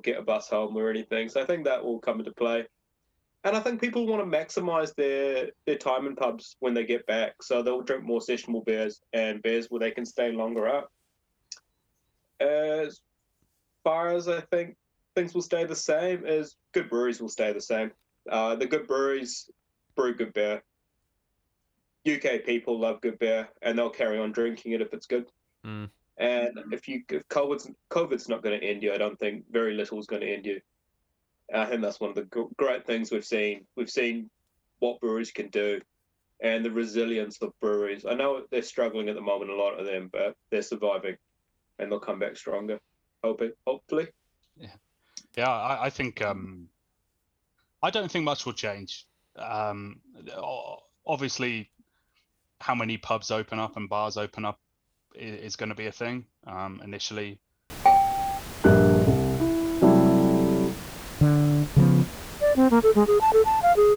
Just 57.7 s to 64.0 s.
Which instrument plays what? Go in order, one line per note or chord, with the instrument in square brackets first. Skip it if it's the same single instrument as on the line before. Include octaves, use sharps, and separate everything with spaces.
[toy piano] G5
[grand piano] A#1 G2 A#4 F#6
C2
E4
C3 F#3 G3 A3 E4 A4
[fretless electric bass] D3
C#3 F3 A3 B3
[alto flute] D5
C4
A#3
A4
G#3
G#4
A5
A4
A5
F5
G#4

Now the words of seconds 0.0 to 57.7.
get a bus home or anything. So I think that will come into play. And I think people want to maximize their, their time in pubs when they get back. So they'll drink more sessionable beers and beers where they can stay longer out. As far as I think things will stay the same, as good breweries will stay the same. Uh, the good breweries brew good beer. UK people love good beer, and they'll carry on drinking it if it's good. Mm. And if you if COVID's COVID's not going to end you, I don't think very little is going to end you. I think that's one of the great things we've seen. We've seen what breweries can do, and the resilience of breweries. I know they're struggling at the moment, a lot of them, but they're surviving, and they'll come back stronger. Hopefully. Yeah, yeah. I, I think um, I don't think much will change. Um, obviously, how many pubs open up and bars open up is, is going to be a thing um, initially,